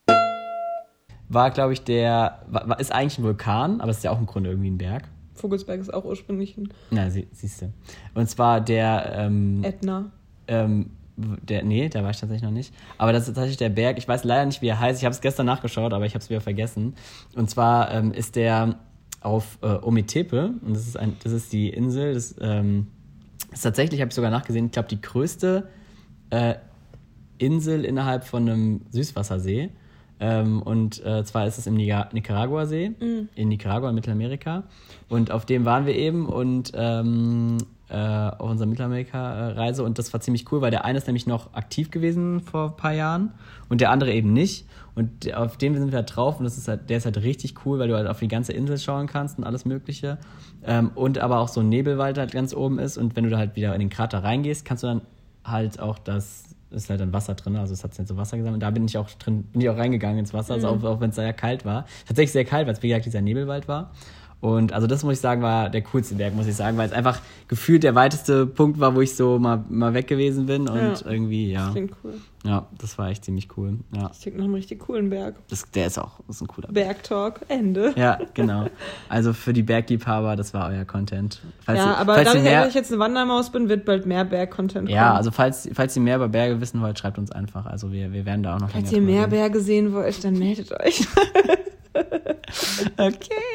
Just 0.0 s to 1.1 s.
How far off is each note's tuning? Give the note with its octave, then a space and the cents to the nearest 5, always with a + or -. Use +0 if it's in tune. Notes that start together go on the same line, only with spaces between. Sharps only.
F5 -35